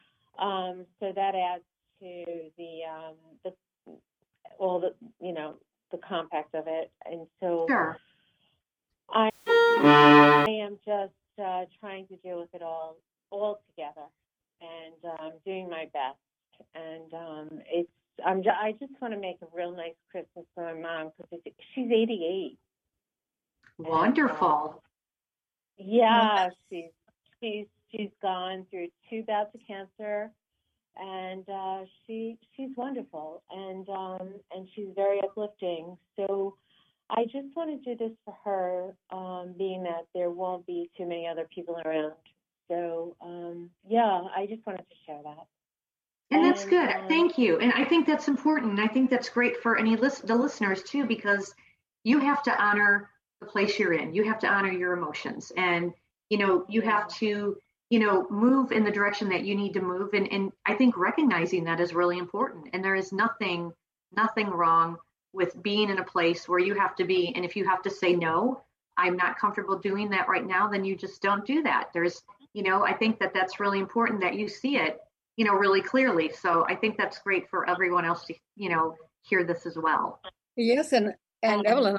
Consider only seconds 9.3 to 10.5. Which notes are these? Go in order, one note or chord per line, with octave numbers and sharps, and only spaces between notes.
A#4
D3 D4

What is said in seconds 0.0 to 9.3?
um, so that adds to the um, the well, the you know the compact of it, and so sure. I